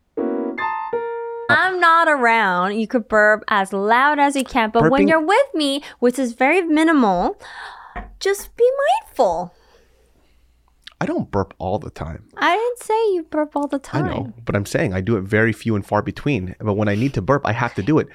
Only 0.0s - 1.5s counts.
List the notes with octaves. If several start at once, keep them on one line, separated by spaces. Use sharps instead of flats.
A#3 B3 C#4 E4 F#4
A5 A#5 C6 D#6 A6 C7
A#4